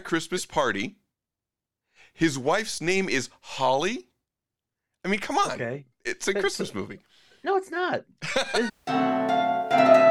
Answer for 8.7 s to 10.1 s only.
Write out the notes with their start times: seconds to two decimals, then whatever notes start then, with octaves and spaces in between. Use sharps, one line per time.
8.87 B2 F#3 A3 C4 F#5
9.29 F5
9.71 B2 F#3 A3 C4 F5
9.78 E5
9.86 D#5
9.94 E5